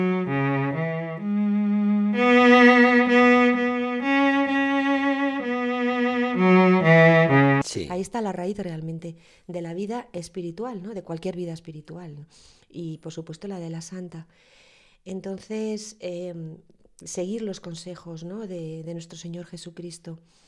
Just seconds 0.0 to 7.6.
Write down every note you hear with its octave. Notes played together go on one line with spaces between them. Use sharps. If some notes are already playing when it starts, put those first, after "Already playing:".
Already playing: F#3
C#3
E3
G#3
B3
B3
B3
C#4
C#4
B3
F#3
E3
C#3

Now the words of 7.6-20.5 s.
Sí. ahí está la raíz realmente de la vida espiritual, ¿no? De cualquier vida espiritual ¿no? y por supuesto la de la santa. Entonces, eh, seguir los consejos ¿no? de, nuestro Señor Jesucristo